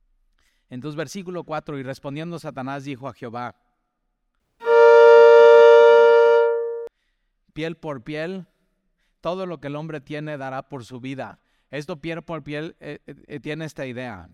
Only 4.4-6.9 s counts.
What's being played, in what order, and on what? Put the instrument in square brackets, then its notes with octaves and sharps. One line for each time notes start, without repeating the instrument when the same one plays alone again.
[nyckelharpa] A#4 D5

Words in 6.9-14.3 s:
piel por piel, todo lo que el hombre tiene dará por su vida. Esto piel por piel eh, eh, tiene esta idea.